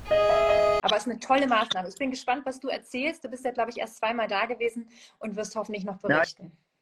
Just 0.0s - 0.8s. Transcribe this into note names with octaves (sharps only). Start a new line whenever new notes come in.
G#4 D#5
E5
D#5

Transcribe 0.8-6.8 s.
Aber es ist eine tolle Maßnahme. Ich bin gespannt, was du erzählst. Du bist ja, glaube ich, erst zweimal da gewesen und wirst hoffentlich noch berichten.